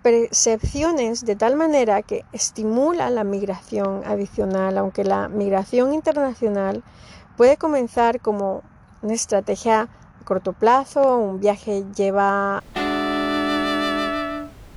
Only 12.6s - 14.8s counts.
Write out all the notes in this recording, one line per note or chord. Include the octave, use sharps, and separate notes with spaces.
G#3 D4 F#4 D5 E5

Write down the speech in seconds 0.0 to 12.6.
percepciones de tal manera que estimula la migración adicional, aunque la migración internacional puede comenzar como una estrategia a corto plazo, un viaje lleva